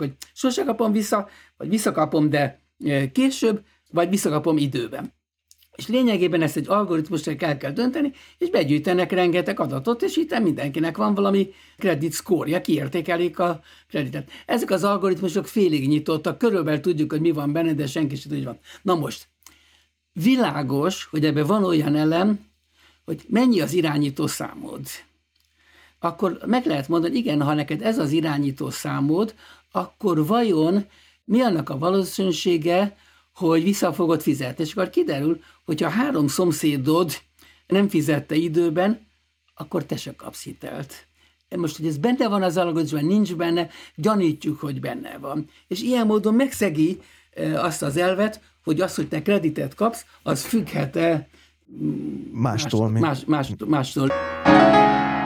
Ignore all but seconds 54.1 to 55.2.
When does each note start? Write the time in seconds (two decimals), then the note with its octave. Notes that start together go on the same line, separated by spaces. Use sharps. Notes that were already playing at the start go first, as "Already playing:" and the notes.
Already playing: E2 C#5
54.45 D#2 C#3 G#3 D#4 C#5
54.55 F#5
54.59 E4 E5
54.73 G#4 G#5